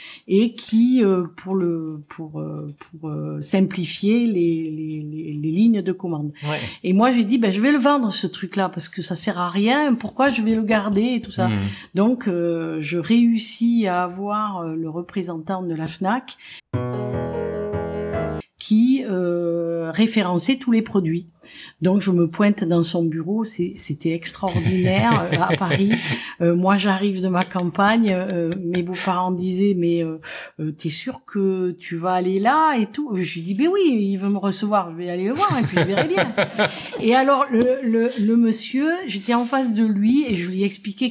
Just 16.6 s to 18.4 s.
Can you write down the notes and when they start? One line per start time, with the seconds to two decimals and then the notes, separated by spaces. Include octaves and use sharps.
16.73 B2
16.93 G#3 G#4
17.13 E2
17.33 G#3 A#4
17.53 G#3
17.73 E2 G#4
17.93 G#3
18.13 D#2 E5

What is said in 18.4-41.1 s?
qui euh, référençait tous les produits. Donc je me pointe dans son bureau, c'était extraordinaire euh, à Paris. Euh, moi j'arrive de ma campagne, euh, mes beaux-parents disaient mais t'es sûr que tu vas aller là et tout? Je lui dis ben oui, il veut me recevoir, je vais aller le voir et puis je verrai bien. et alors le, le, le monsieur, j'étais en face de lui et je lui expliquais